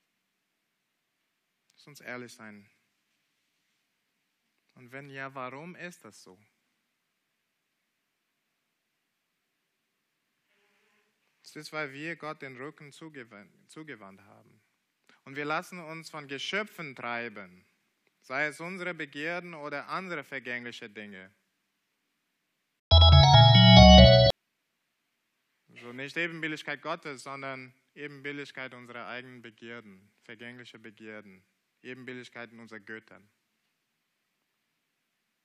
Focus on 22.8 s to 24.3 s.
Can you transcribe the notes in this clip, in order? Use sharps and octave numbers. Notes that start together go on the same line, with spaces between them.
E2 E5 G#5
E5 G#5
C#3 E5 G#5
F#5 A#5
A#2 E5 G#5
F#3
C#2 D#5 F#5
B2 C#5 E5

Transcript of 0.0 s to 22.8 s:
Lass uns ehrlich sein. Und wenn ja, warum ist das so? Es ist, weil wir Gott den Rücken zugewandt haben. Und wir lassen uns von Geschöpfen treiben, sei es unsere Begierden oder andere vergängliche Dinge.